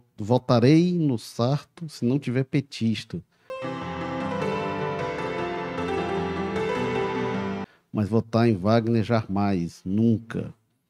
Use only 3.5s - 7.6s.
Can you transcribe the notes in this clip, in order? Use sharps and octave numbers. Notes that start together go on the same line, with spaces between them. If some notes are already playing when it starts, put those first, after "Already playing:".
Already playing: C5
C3 E3
F2
C3 E3
G2 C5
B4
D3 G3 A4
B4
G2
D3 G3
C2 B4
C3 F3 A4
C2 F4
C3 F3
F2 A4
G4
E3 G3 F4
G4
F2
E3 G3
C2 A4
B4
B2 G3 A4
C2 G4
B2 G3
G2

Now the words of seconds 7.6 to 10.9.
mas votar em Wagner jamais, nunca.